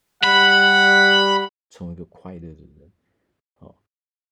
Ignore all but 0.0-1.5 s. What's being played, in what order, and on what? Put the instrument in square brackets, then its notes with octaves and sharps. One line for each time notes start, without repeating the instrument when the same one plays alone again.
[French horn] G3 [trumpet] F#5 [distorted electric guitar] B5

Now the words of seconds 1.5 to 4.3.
成为一个快乐的人？哦，